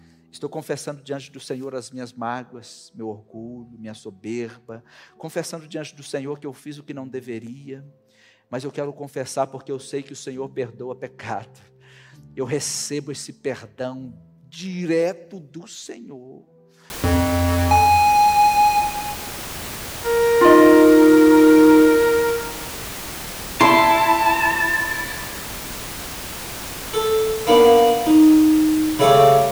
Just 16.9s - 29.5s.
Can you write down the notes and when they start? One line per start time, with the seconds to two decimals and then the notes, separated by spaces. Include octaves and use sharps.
17.04 F2
17.71 G#5
20.04 A#4
20.41 D#4 F4 D#5
23.61 E4 A5 C6
26.94 A4
27.47 A#3 B3 D4
28.06 D#4
28.99 C#3 G3 A3 C#5 E5 D6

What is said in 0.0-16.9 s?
Estou confessando diante do Senhor as minhas mágoas, meu orgulho, minha soberba, confessando diante do Senhor que eu fiz o que não deveria, mas eu quero confessar porque eu sei que o Senhor perdoa pecado. Eu recebo esse perdão direto do Senhor.